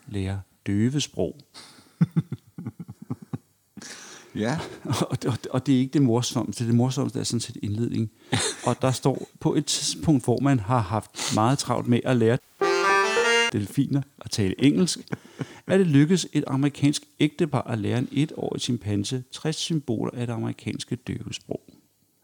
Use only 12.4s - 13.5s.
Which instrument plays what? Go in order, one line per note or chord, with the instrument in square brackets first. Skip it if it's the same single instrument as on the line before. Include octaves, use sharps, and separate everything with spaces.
[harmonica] F3 [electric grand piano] G4
[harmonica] G3
[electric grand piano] G4
[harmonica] A3
[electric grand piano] A#4
[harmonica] A#3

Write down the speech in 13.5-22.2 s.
delfiner at tale engelsk, er det lykkedes et amerikansk ægtepar at lære en etårig chimpanse 60 symboler af det amerikanske døvesprog.